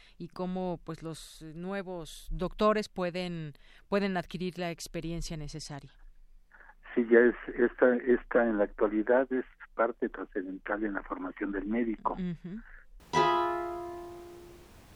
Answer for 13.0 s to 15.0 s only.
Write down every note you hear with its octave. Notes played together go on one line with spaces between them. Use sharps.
F4 G#4 E5 B5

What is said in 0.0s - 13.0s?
y cómo pues los nuevos doctores pueden pueden adquirir la experiencia necesaria. Sí, ya es esta esta en la actualidad es parte trascendental en la formación del médico.